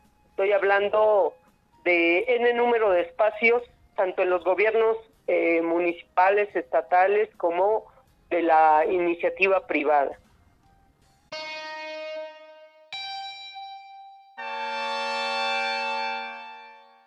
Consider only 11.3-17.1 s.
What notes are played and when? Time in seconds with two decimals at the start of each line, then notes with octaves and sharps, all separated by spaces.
11.33 D#4
12.94 G5
14.39 A#3 C#5 G5 A5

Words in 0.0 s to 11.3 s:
Estoy hablando de N número de espacios, tanto en los gobiernos eh, municipales, estatales, como de la iniciativa privada.